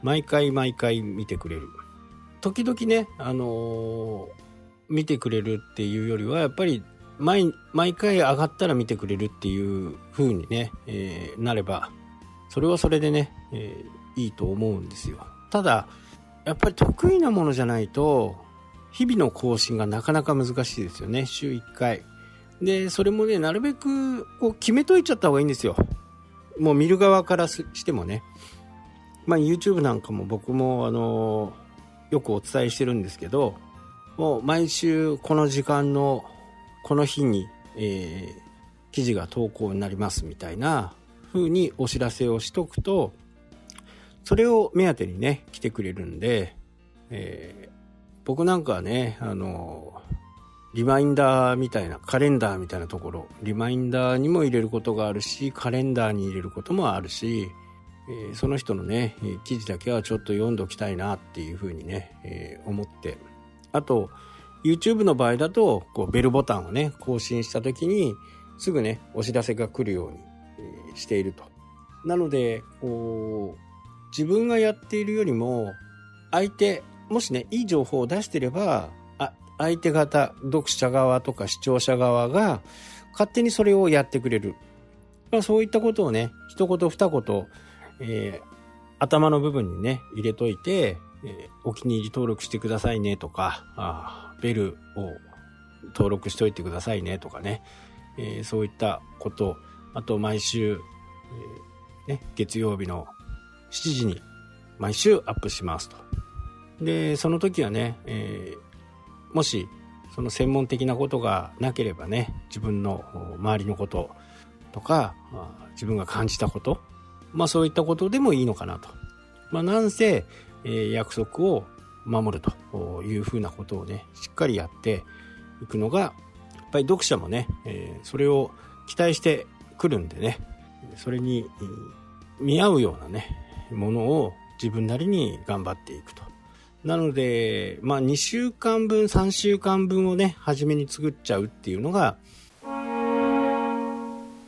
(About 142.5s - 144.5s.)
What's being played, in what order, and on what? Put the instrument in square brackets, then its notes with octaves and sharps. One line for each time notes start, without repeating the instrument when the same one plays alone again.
[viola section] A#3 C#4 A#4